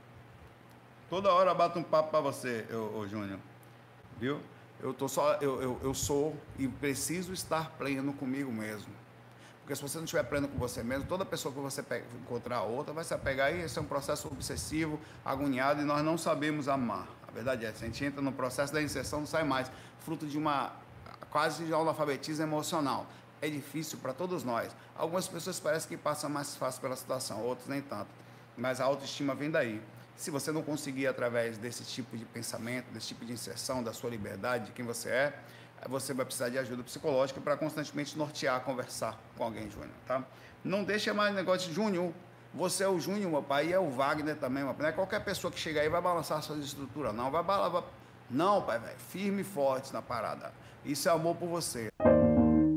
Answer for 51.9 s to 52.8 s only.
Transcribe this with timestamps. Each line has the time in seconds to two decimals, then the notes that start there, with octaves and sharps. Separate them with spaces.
52.00 D#5
52.04 D#2 C5 D5
52.21 D#2
52.37 D#2
52.53 D#3